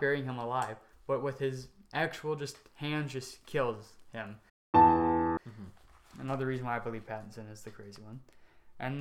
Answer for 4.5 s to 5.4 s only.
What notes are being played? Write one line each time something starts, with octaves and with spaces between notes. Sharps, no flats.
E2 A5